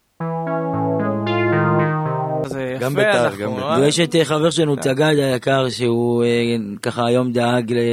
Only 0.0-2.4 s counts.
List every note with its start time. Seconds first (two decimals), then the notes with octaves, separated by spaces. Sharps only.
0.20 E3
0.47 C#4
0.73 A2
0.99 G#3
1.26 F4
1.52 D#3
1.79 D#3
2.05 C3